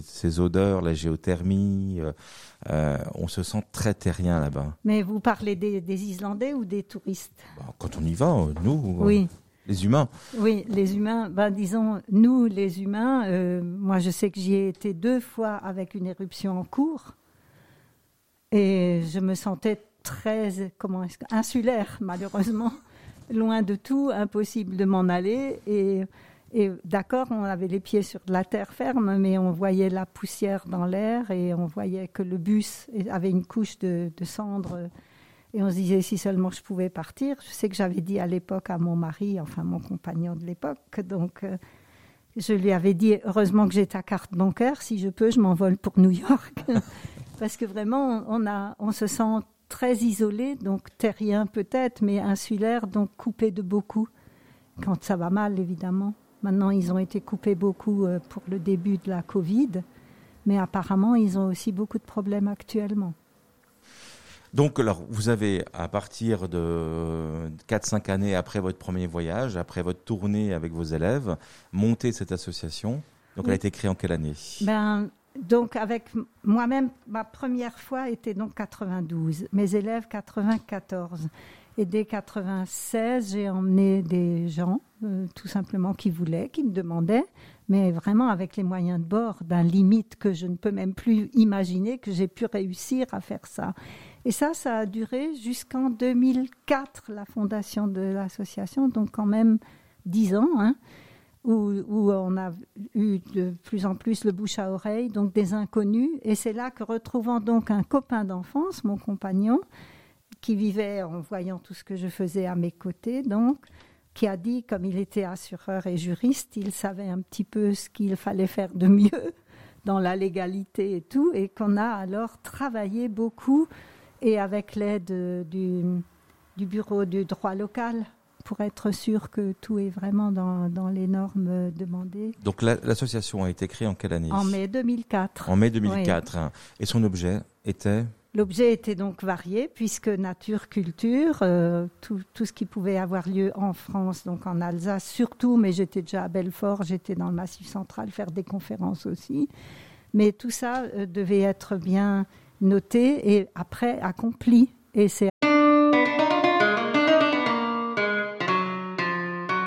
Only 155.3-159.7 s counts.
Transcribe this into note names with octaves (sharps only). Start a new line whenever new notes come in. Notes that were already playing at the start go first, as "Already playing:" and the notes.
D4
B3
D4
D#4
F4
F4
G#3
A#3
D4
D#4
D4
B3
A#3
G#3
F3
F#3
F3
F#3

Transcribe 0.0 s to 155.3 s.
ces odeurs, la géothermie. Euh, euh on se sent très terrien là-bas. Mais vous parlez des, des Islandais ou des touristes? Bah, Quand on y va, nous. Oui. Les humains. Oui, les humains. Ben disons, nous, les humains. moi, je sais que j'y ai été deux fois avec une éruption en cours, et je me sentais très comment insulaire malheureusement, loin de tout, impossible de m'en aller et et d'accord, on avait les pieds sur de la terre ferme, mais on voyait la poussière dans l'air et on voyait que le bus avait une couche de, de cendres. Et on se disait si seulement je pouvais partir. Je sais que j'avais dit à l'époque à mon mari, enfin mon compagnon de l'époque, donc euh, je lui avais dit heureusement que j'ai ta carte bancaire, si je peux, je m'envole pour New York, parce que vraiment on a, on se sent très isolé, donc terrien peut-être, mais insulaire, donc coupé de beaucoup, quand ça va mal évidemment. Maintenant, ils ont été coupés beaucoup euh, pour le début de la Covid, mais apparemment, ils ont aussi beaucoup de problèmes actuellement. Donc, alors, vous avez, à partir de 4-5 années après votre premier voyage, après votre tournée avec vos élèves, monté cette association. Donc, elle a été créée en quelle année? Ben, donc avec moi-même, ma première fois était donc 92, mes élèves 94. Et dès 96, j'ai emmené des gens, euh, tout simplement, qui voulaient, qui me demandaient, mais vraiment avec les moyens de bord, d'un limite que je ne peux même plus imaginer que j'ai pu réussir à faire ça. Et ça, ça a duré jusqu'en 2004, la fondation de l'association, donc quand même dix ans. Hein où, on a eu de plus en plus le bouche à oreille, donc des inconnus. Et c'est là que retrouvant donc un copain d'enfance, mon compagnon, qui vivait en voyant tout ce que je faisais à mes côtés, donc, qui a dit, comme il était assureur et juriste, il savait un petit peu ce qu'il fallait faire de mieux dans la légalité et tout, et qu'on a alors travaillé beaucoup, et avec l'aide du, du bureau du droit local pour être sûr que tout est vraiment dans, dans les normes demandées. Donc l'association a été créée en quelle année En mai 2004. En mai 2004. Hein. Et son objet était L'objet était donc varié puisque nature, culture, euh, tout, tout, ce qui pouvait avoir lieu en France, donc en Alsace surtout, mais j'étais déjà à Belfort, j'étais dans le Massif central faire des conférences aussi. Mais tout ça euh, devait être bien noté et après accompli et c'est